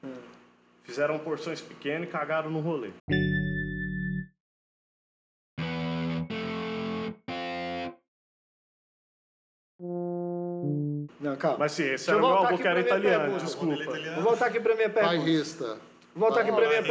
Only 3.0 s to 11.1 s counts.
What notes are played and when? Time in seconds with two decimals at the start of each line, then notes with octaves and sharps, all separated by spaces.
3.08 G1 D3 F#3 A6
5.58 E2 B3
6.31 F2 A3
7.29 C4 F4
9.81 F3
10.63 D3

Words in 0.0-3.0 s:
fizeram porções pequenas e cagaram no rolê.